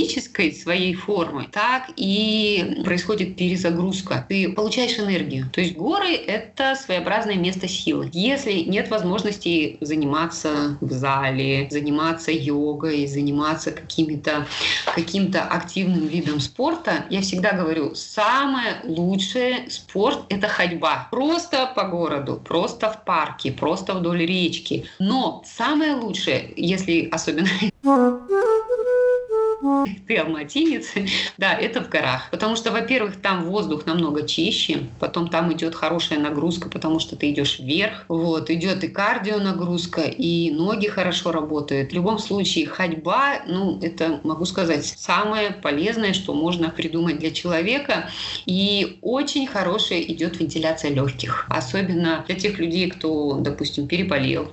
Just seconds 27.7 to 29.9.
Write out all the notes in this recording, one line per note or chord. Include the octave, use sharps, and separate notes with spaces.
C#4
B3
G4
B4
A4
B4
A4
B4
A4
C#4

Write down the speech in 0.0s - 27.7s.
физической своей формы, так и происходит перезагрузка. Ты получаешь энергию. То есть горы— это своеобразное место силы. Если нет возможности заниматься в зале, заниматься йогой, заниматься какими-то каким-то активным видом спорта, я всегда говорю, самое лучшее спорт— это ходьба. Просто по городу, просто в парке, просто вдоль речки. Но самое лучшее, если особенно